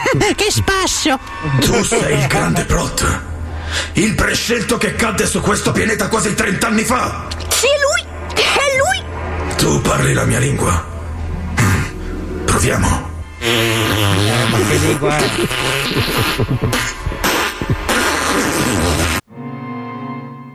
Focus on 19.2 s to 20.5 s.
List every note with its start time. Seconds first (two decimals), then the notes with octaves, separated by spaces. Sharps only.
19.30 A#2 C#3 B3 C5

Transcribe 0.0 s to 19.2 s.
che spasso. Tu sei il grande Prot. Il prescelto che cadde su questo pianeta quasi 30 anni fa. Sì, è lui! Tu parli la mia lingua. Mm. Proviamo. Che lingua